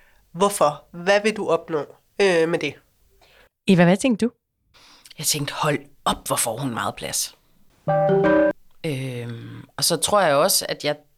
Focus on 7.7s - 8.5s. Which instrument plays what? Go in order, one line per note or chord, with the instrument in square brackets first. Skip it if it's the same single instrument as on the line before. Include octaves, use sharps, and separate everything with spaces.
[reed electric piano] D#3 D5 G5
[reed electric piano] F#3 [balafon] G4
[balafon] D#4 C#5 B5 [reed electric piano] D5 G6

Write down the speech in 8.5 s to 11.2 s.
Øhm, og så tror jeg også, at jeg